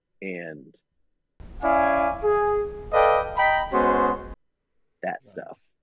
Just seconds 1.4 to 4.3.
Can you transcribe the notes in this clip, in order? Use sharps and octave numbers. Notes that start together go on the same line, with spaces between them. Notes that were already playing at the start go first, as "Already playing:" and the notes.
C#4 E4 D5 F5 G#5
G#4
A4 B4 D5 D#5 F5 G5
D#5 G5 A#5 B5
G#3 B3 C#4 F#4 C5 C6